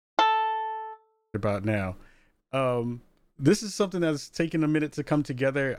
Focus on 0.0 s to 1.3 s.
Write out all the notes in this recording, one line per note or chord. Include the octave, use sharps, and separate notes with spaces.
A4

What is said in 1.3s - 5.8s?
about now. Um, this is something that's taken a minute to come together.